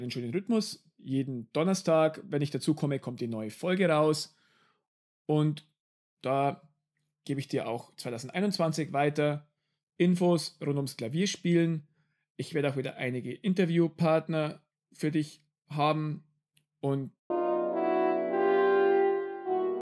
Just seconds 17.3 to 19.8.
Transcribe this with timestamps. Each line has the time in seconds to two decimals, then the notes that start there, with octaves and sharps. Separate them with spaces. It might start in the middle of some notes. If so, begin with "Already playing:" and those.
Already playing: C#3 F#3 B3 D4 D#4 F4
17.73 E4 F#4
18.30 F4 G4
19.46 B2 G3 A#3 E4 F#4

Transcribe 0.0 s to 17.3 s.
einen schönen Rhythmus. Jeden Donnerstag, wenn ich dazu komme, kommt die neue Folge raus. Und da gebe ich dir auch 2021 weiter Infos rund ums Klavierspielen. Ich werde auch wieder einige Interviewpartner für dich haben. Und